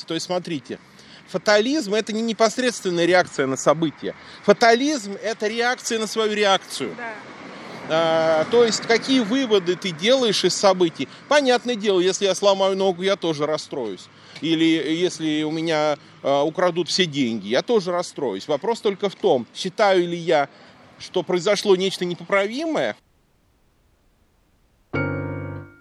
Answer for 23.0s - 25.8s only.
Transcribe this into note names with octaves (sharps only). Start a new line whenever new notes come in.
G1 C4 C#4 A#4 F6 C#7